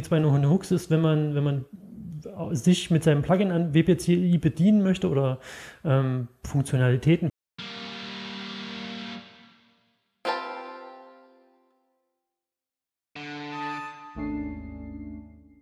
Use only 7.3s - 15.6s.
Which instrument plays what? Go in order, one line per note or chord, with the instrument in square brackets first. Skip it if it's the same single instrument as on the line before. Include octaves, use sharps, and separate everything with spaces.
[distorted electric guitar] G3 A#3
[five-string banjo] C4 F4 G4 B4 A5
[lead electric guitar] D3
[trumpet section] A5 D#6
[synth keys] G#1 D#2 A3 C#4 D4 C7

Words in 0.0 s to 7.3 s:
zwei neuen Hooks, ist, wenn man, wenn man sich mit seinem Plugin an WPCLI bedienen möchte oder ähm, Funktionalitäten